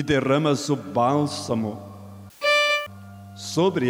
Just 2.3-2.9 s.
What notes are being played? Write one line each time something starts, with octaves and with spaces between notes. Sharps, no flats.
D5